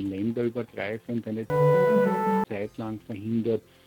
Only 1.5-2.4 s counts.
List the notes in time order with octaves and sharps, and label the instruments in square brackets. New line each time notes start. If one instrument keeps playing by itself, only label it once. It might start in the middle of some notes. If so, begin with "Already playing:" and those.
Already playing: [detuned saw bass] D3 [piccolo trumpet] B4
[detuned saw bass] F#3
A3
G3
[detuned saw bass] F#3 [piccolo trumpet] A4
[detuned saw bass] G3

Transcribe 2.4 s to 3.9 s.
Zeit lang verhindert